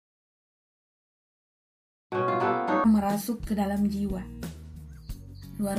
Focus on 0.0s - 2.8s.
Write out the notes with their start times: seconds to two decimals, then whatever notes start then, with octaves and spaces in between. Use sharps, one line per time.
2.12 B2 C#4
2.28 F4
2.40 A#3 B3 G4 A4
2.67 D4 D#4 C#5